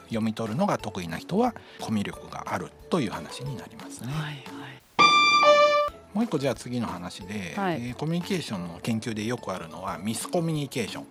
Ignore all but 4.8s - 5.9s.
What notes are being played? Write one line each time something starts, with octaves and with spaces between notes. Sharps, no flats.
D6
D5